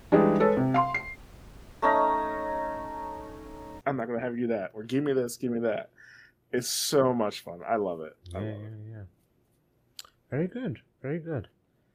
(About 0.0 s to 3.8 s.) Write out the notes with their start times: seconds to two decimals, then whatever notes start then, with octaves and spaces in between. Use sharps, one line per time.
0.12 E3 G3 G#3 D4 D#4 G#4
0.40 G#3 A4 B4 C#5
0.57 C3
0.74 F5 C6
0.94 C7
1.82 A3 C#4 D#4 A#5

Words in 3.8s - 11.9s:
I'm not going to have you do that. Or give me this, give me that. It's so much fun. I love it. I yeah, love yeah, it. yeah. Very good. Very good.